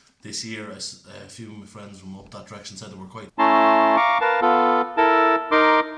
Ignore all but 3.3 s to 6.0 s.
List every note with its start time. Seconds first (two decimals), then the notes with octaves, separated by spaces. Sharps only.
3.39 A3 C#4 E4 A5 A#5 C6
3.96 F5 A#5 C#6 D6
4.21 A#4 B4 F5 A5
4.42 B3 F4 A4
4.97 E4 A4 A#4 A5
5.51 D#4 A#4 C6 D6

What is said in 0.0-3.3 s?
this year. As uh, a few of my friends from up that direction said they were quite